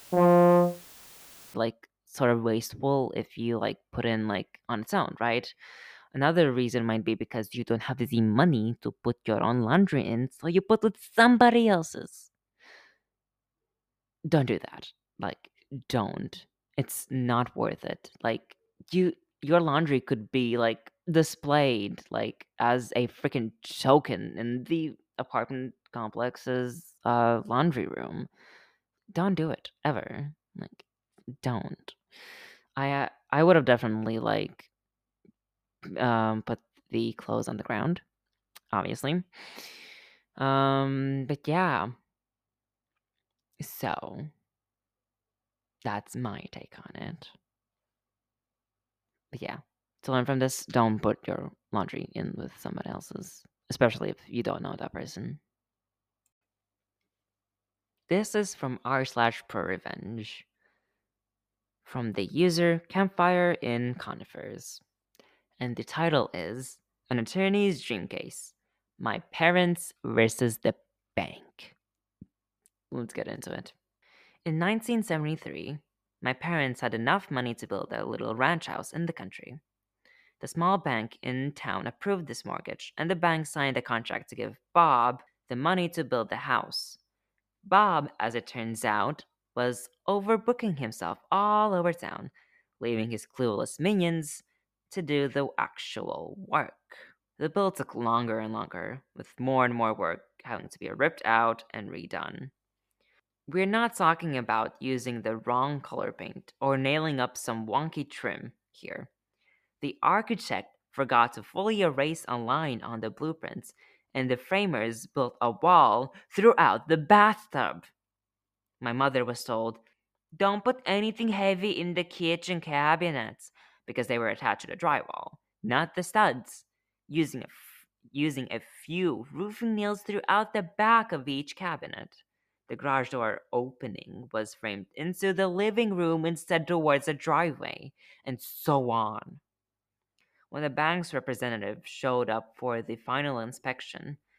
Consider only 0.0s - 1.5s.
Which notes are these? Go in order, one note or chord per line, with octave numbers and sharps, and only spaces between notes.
F3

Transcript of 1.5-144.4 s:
like sort of wasteful if you like put in like on its own, right? Another reason might be because you don't have the money to put your own laundry in, so you put with somebody else's. Don't do that. Like, don't. It's not worth it. Like, you your laundry could be like displayed like as a freaking token in the apartment complex's uh laundry room. Don't do it ever. Like, don't. I uh, I would have definitely like um put the clothes on the ground, obviously. Um, but yeah. So that's my take on it. But yeah, to learn from this, don't put your laundry in with someone else's, especially if you don't know that person. This is from r slash pro revenge. From the user Campfire in Conifers. And the title is An Attorney's Dream Case My Parents versus the Bank. Let's get into it. In 1973, my parents had enough money to build a little ranch house in the country. The small bank in town approved this mortgage, and the bank signed a contract to give Bob the money to build the house. Bob, as it turns out, was overbooking himself all over town, leaving his clueless minions to do the actual work. The build took longer and longer, with more and more work having to be ripped out and redone. We're not talking about using the wrong color paint or nailing up some wonky trim here. The architect forgot to fully erase a line on the blueprints, and the framers built a wall throughout the bathtub. My mother was told, Don't put anything heavy in the kitchen cabinets because they were attached to the drywall, not the studs. Using a, f- using a few roofing nails throughout the back of each cabinet. The garage door opening was framed into the living room instead towards the driveway, and so on. When the bank's representative showed up for the final inspection,